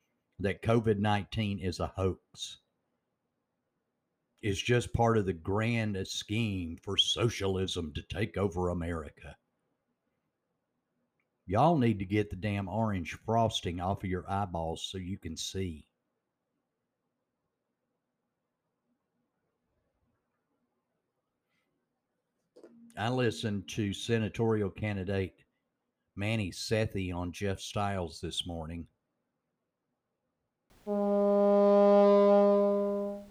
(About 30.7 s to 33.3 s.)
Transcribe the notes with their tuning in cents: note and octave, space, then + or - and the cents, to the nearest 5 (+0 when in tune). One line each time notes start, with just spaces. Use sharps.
G#3 -45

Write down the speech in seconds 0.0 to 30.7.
that COVID 19 is a hoax, is just part of the grand scheme for socialism to take over America. Y'all need to get the damn orange frosting off of your eyeballs so you can see. I listened to senatorial candidate Manny Sethi on Jeff Styles this morning.